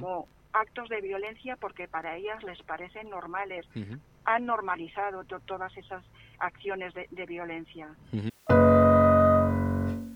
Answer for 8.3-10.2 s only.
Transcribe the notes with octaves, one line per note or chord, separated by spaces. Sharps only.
F#1 B4 D#5